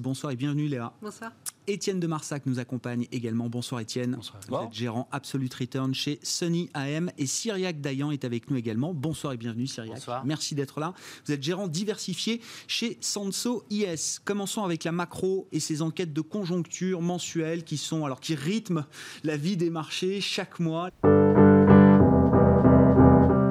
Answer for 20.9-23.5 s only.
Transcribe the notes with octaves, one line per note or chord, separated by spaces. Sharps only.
G2 D3 G3 D4 A4
G2 D3 G3 D4 A4
G2 D3 G3 D4 A4
F1 E2 C3 G3
F1 E2 C3 G3
F1 E2 C3 G3
F1 E2 C3 G3
C3 G3